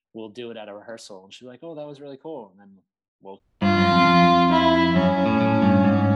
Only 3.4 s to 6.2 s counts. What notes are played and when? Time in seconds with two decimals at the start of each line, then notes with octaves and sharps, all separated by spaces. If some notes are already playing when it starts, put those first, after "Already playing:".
3.62 G2 F4
3.77 F#2
3.92 F2
4.07 F2
4.51 E4
4.96 F#2 C#4
5.26 A2
5.41 A2
5.62 G2
5.85 G#2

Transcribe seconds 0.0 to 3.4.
we'll do it at a rehearsal. And she's like oh that was really cool. And then we'll